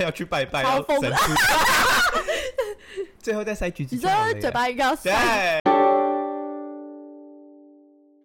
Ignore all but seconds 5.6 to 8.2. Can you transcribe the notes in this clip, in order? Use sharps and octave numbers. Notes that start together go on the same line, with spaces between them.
D4 G4 A4 C#5